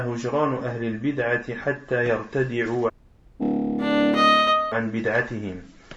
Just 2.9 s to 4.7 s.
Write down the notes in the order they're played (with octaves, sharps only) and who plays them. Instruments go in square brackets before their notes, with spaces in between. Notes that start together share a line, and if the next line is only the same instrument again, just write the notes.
[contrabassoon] D1
[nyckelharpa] D4
D#5